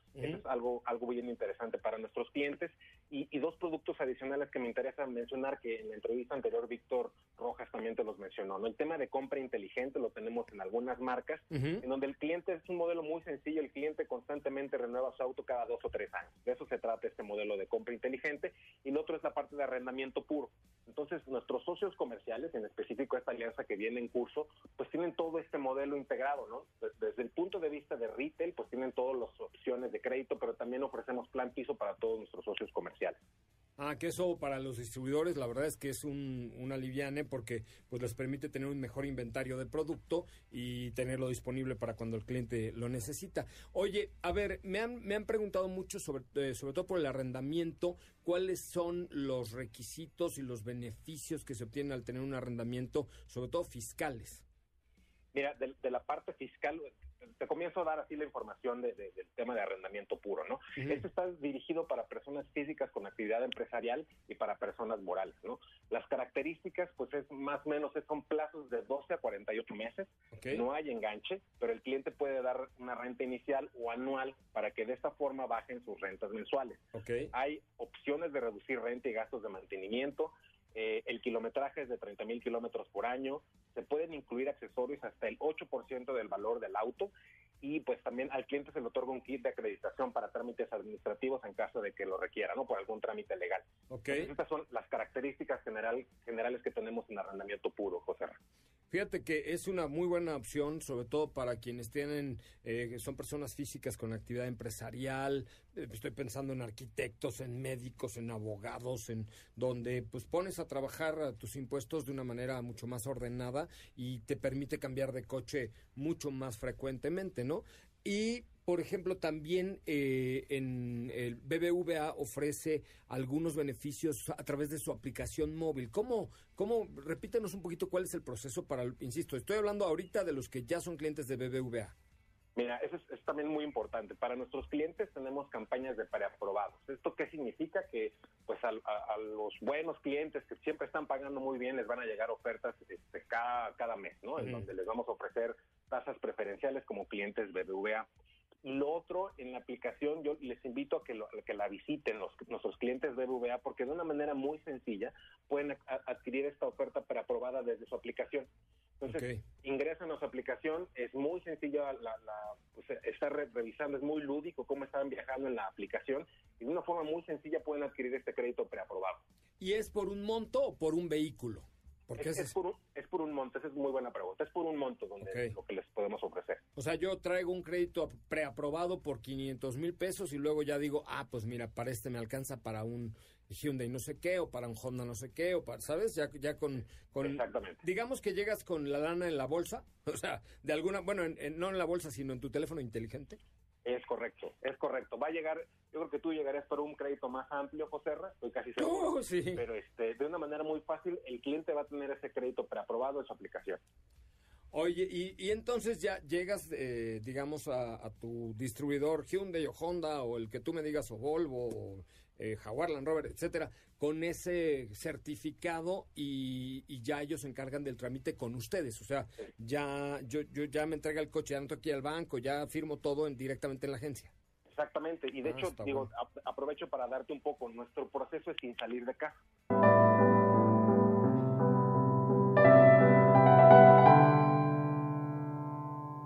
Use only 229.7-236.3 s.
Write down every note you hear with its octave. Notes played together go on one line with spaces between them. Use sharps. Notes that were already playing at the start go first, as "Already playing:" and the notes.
Already playing: A2 G3 B3 E5
A2 D5
G3 B3
A2
G3 B3
C3
G3 B3
C3
G3 B3
D5
C3 E5
G3 B3
C3 G5
F#5
E5
G3 B3 F#5
F#5
D3 G5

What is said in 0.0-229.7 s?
Eso es algo algo bien interesante para nuestros clientes y, y, dos productos adicionales que me interesa mencionar que en la entrevista anterior Víctor Rojas también te los mencionó, ¿no? El tema de compra inteligente lo tenemos en algunas marcas, en donde el cliente es un modelo muy sencillo, el cliente constantemente renueva su auto cada dos o tres años. De eso se trata este modelo de compra inteligente y el otro es la parte de arrendamiento puro. Entonces, nuestros socios comerciales, en específico esta alianza que viene en curso, pues tienen todo este modelo integrado, ¿no? Desde el punto de vista de retail, pues tienen todas las opciones de crédito, pero también ofrecemos plan piso para todos nuestros socios comerciales. Ah, que eso para los distribuidores la verdad es que es un, un aliviane porque pues les permite tener un mejor inventario de producto y tenerlo disponible para cuando el cliente lo necesita. Oye, a ver, me han, me han preguntado mucho sobre, eh, sobre todo por el arrendamiento, cuáles son los requisitos y los beneficios que se obtienen al tener un arrendamiento, sobre todo fiscales. Mira, de, de la parte fiscal, te comienzo a dar así la información de, de, del tema de arrendamiento puro, ¿no? Uh -huh. Esto está dirigido para personas físicas con actividad empresarial y para personas morales, ¿no? Las características, pues es más o menos, son plazos de 12 a 48 meses, okay. no hay enganche, pero el cliente puede dar una renta inicial o anual para que de esta forma bajen sus rentas mensuales. Okay. Hay opciones de reducir renta y gastos de mantenimiento, eh, el kilometraje es de 30 mil kilómetros por año, se pueden incluir accesorios hasta el 8% del valor del auto y pues también al cliente se le otorga un kit de acreditación para trámites administrativos en caso de que lo requiera, ¿no? Por algún trámite legal. Okay. Entonces, estas son las características general, generales que tenemos en arrendamiento puro, José. Fíjate que es una muy buena opción, sobre todo para quienes tienen, eh, son personas físicas con actividad empresarial. Eh, estoy pensando en arquitectos, en médicos, en abogados, en donde pues pones a trabajar tus impuestos de una manera mucho más ordenada y te permite cambiar de coche mucho más frecuentemente, ¿no? Y por ejemplo, también eh, en el BBVA ofrece algunos beneficios a través de su aplicación móvil. ¿Cómo, cómo, repítenos un poquito cuál es el proceso para, insisto, estoy hablando ahorita de los que ya son clientes de BBVA. Mira, eso es, es, también muy importante. Para nuestros clientes tenemos campañas de preaprobados. ¿Esto qué significa? Que pues a, a, a, los buenos clientes que siempre están pagando muy bien les van a llegar ofertas este, cada, cada mes, ¿no? En donde les vamos a ofrecer tasas preferenciales como clientes BBVA. Y lo otro, en la aplicación, yo les invito a que, lo, a que la visiten los, nuestros clientes BBVA, porque de una manera muy sencilla pueden a, adquirir esta oferta preaprobada desde su aplicación. Entonces, okay. ingresan a su aplicación, es muy sencilla, la, la pues, estar re revisando, es muy lúdico cómo están viajando en la aplicación y de una forma muy sencilla pueden adquirir este crédito preaprobado. ¿Y es por un monto o por un vehículo? Porque es, es, por un, es, por un, monto, esa es muy buena pregunta. Es por un monto donde okay. lo que les podemos ofrecer. O sea, yo traigo un crédito preaprobado por 500 mil pesos y luego ya digo, ah, pues mira, para este me alcanza para un Hyundai no sé qué, o para un Honda no sé qué, o para, ¿sabes? Ya, ya con, con... Exactamente. Digamos que llegas con la lana en la bolsa, o sea, de alguna, bueno, en, en, no en la bolsa, sino en tu teléfono inteligente. Es correcto, es correcto. Va a llegar, yo creo que tú llegarás por un crédito más amplio, José estoy casi seguro. Oh, sí. Pero este, de una manera muy fácil, el cliente va a tener ese crédito preaprobado en su aplicación. Oye, y, y entonces ya llegas, eh, digamos, a, a, tu distribuidor Hyundai o Honda o el que tú me digas, o Volvo, o eh, Jaguar, Land Rover, etcétera, con ese certificado y, y, ya ellos se encargan del trámite con ustedes. O sea, ya yo, yo ya me entrega el coche, ya no ir al banco, ya firmo todo en, directamente en la agencia. Exactamente, y de ah, hecho, digo, bueno. aprovecho para darte un poco, nuestro proceso es sin salir de casa.